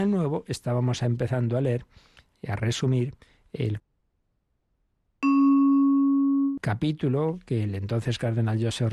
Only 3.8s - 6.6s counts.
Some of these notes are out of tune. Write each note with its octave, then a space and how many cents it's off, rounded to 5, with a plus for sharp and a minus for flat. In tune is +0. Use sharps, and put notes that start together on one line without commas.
C#4 -5